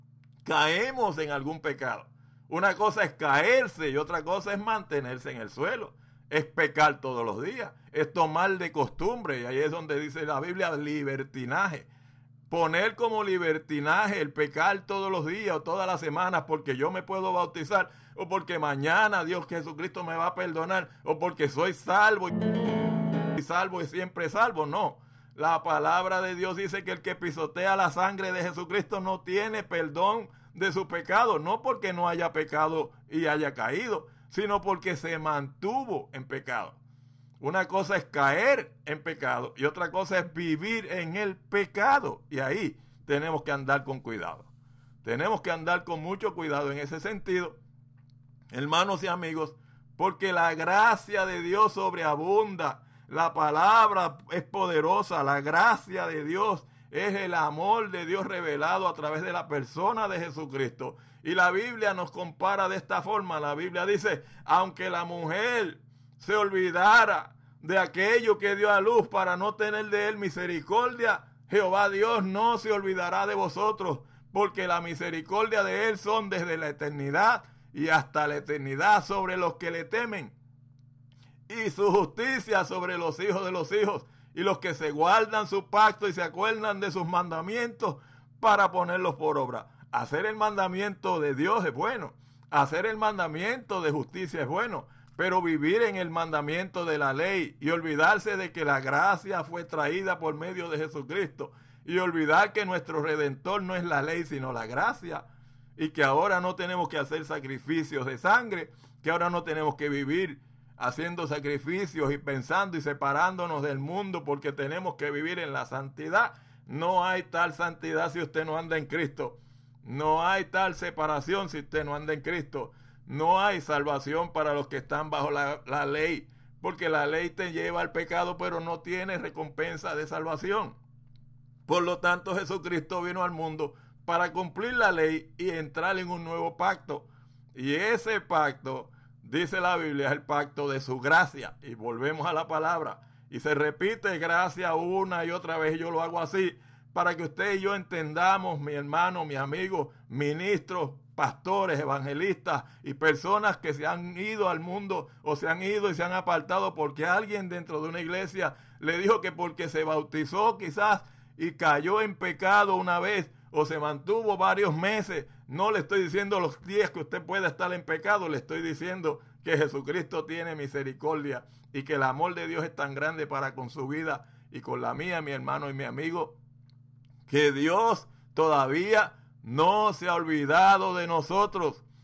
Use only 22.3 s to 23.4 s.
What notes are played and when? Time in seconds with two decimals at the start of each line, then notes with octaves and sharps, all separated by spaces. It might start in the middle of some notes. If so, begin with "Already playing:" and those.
Already playing: A2 F3 G#3
22.41 A3
22.55 A#3
22.65 E2 C#3 F#3 A3
23.12 C#3 E3 G#3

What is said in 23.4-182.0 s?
y salvo y siempre salvo. No. La palabra de Dios dice que el que pisotea la sangre de Jesucristo no tiene perdón de su pecado, no porque no haya pecado y haya caído, sino porque se mantuvo en pecado. Una cosa es caer en pecado y otra cosa es vivir en el pecado. Y ahí tenemos que andar con cuidado. Tenemos que andar con mucho cuidado en ese sentido, hermanos y amigos, porque la gracia de Dios sobreabunda. La palabra es poderosa, la gracia de Dios es el amor de Dios revelado a través de la persona de Jesucristo. Y la Biblia nos compara de esta forma. La Biblia dice, aunque la mujer se olvidara de aquello que dio a luz para no tener de él misericordia, Jehová Dios no se olvidará de vosotros, porque la misericordia de él son desde la eternidad y hasta la eternidad sobre los que le temen, y su justicia sobre los hijos de los hijos y los que se guardan su pacto y se acuerdan de sus mandamientos para ponerlos por obra. Hacer el mandamiento de Dios es bueno, hacer el mandamiento de justicia es bueno, pero vivir en el mandamiento de la ley y olvidarse de que la gracia fue traída por medio de Jesucristo y olvidar que nuestro redentor no es la ley sino la gracia y que ahora no tenemos que hacer sacrificios de sangre, que ahora no tenemos que vivir haciendo sacrificios y pensando y separándonos del mundo porque tenemos que vivir en la santidad. No hay tal santidad si usted no anda en Cristo. No hay tal separación si usted no anda en Cristo. No hay salvación para los que están bajo la, la ley, porque la ley te lleva al pecado, pero no tiene recompensa de salvación. Por lo tanto, Jesucristo vino al mundo para cumplir la ley y entrar en un nuevo pacto. Y ese pacto dice la Biblia, es el pacto de su gracia. Y volvemos a la palabra. Y se repite gracia una y otra vez. Yo lo hago así para que usted y yo entendamos, mi hermano, mi amigo, ministros, pastores, evangelistas y personas que se han ido al mundo o se han ido y se han apartado porque alguien dentro de una iglesia le dijo que porque se bautizó quizás y cayó en pecado una vez o se mantuvo varios meses. No le estoy diciendo los días que usted pueda estar en pecado, le estoy diciendo que Jesucristo tiene misericordia y que el amor de Dios es tan grande para con su vida y con la mía, mi hermano y mi amigo, que Dios todavía no se ha olvidado de nosotros.